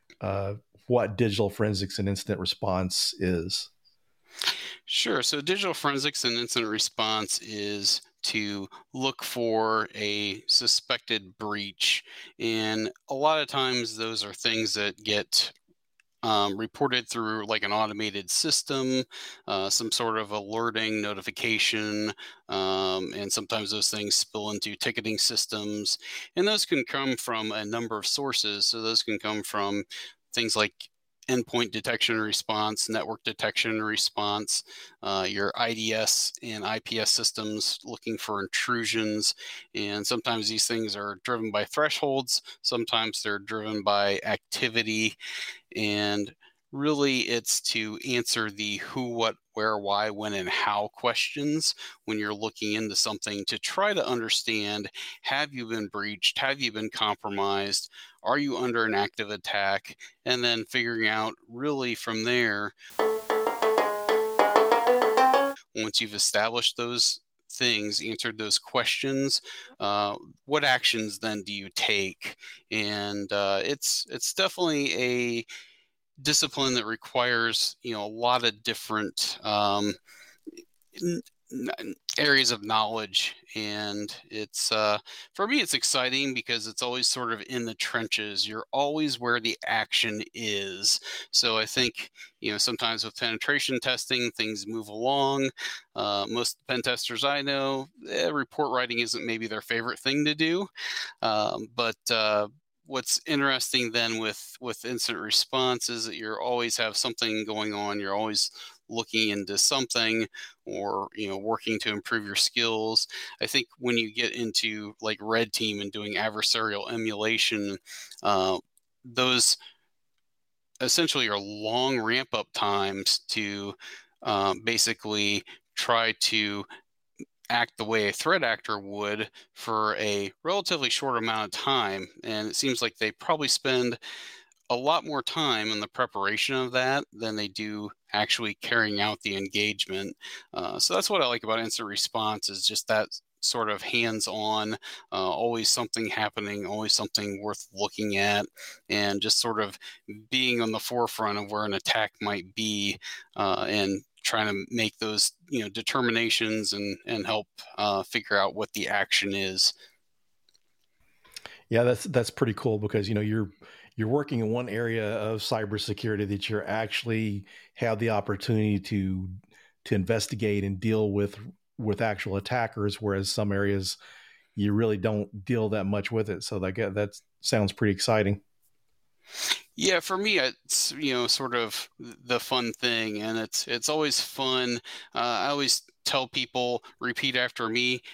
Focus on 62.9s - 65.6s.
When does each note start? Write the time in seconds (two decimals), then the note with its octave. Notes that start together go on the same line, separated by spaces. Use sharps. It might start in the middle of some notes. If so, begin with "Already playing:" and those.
62.99 A3
63.30 A3
63.47 A#3
63.62 A3
63.78 G#3
64.09 A3
64.39 G#3
64.56 A3
64.72 A#3
64.87 B3
65.02 A3
65.17 C4
65.34 C#4